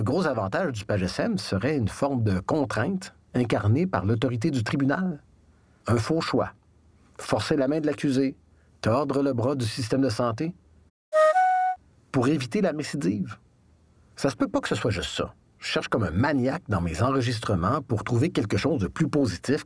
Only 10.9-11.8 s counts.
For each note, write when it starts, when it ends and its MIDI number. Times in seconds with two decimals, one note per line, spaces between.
11.13 11.34 75
11.34 11.71 78